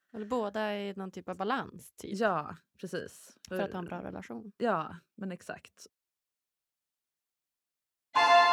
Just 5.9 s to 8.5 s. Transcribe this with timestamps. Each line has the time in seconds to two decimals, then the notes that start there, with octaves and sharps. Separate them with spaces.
8.16 F5 A5 C6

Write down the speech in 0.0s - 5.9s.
Eller båda i någon typ av balans typ, Ja, precis. för att ha en bra relation. Ja, men exakt.